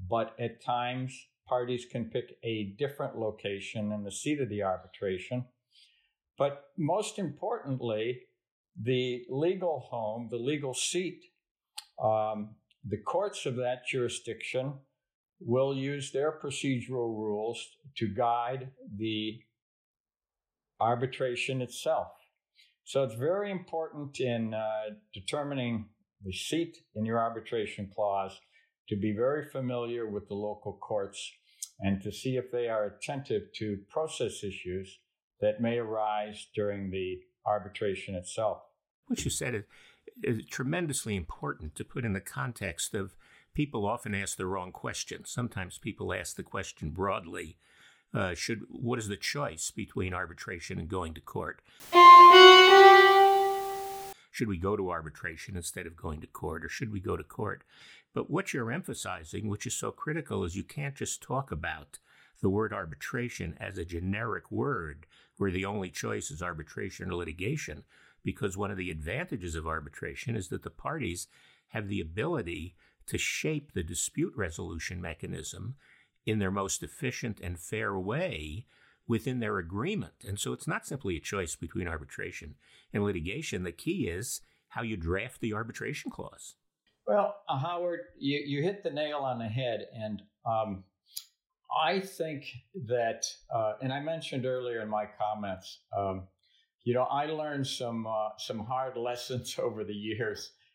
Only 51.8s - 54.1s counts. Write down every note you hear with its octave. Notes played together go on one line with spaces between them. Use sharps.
F4
F#4
G4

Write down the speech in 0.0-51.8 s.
but at times parties can pick a different location than the seat of the arbitration. But most importantly, the legal home, the legal seat, um, the courts of that jurisdiction will use their procedural rules to guide the arbitration itself. So it's very important in uh, determining the seat in your arbitration clause to be very familiar with the local courts and to see if they are attentive to process issues that may arise during the arbitration itself. What you said is, is tremendously important to put in the context of people often ask the wrong question. Sometimes people ask the question broadly uh, should what is the choice between arbitration and going to court?